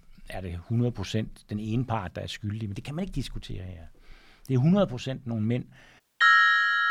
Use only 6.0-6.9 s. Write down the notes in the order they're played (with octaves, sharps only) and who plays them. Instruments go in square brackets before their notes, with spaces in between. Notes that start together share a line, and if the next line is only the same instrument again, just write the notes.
[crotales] E6 F6 G#6 A#6 G7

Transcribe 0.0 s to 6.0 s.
er det 100% den ene part, der er skyldig? Men det kan man ikke diskutere her. Det er 100% nogle mænd,